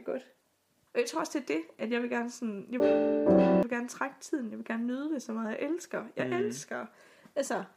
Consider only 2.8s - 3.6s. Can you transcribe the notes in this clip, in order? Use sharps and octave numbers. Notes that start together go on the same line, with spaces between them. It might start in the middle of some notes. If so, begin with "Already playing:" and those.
Already playing: A3 D4 G4 D5
F#3 C4 E4 G4 D5